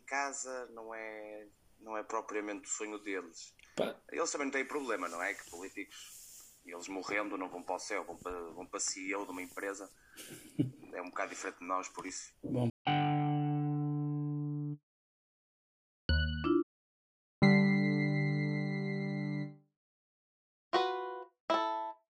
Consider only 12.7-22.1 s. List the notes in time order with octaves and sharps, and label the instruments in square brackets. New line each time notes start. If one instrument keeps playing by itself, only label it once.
[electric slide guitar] D3 F#5 G5
[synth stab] D#2 F#6
[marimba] D4 E4 F4
[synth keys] D3 G3 B6 C7
[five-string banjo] F4 F#4 B4
E4 A4